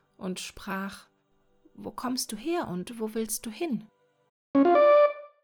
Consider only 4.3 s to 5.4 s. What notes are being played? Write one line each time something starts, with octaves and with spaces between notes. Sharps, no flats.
C#4
F4
D5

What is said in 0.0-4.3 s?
und sprach Wo kommst du her und wo willst du hin?